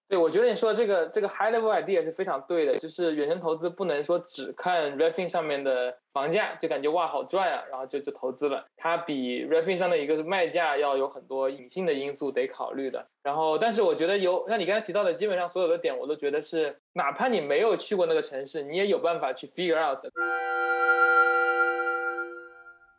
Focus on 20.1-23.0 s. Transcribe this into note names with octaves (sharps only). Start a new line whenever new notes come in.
F4 B4 G5 F6